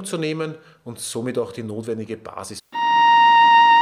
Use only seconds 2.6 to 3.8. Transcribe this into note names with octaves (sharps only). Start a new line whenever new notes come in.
A#5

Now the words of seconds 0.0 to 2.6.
zu nehmen und somit auch die notwendige Basis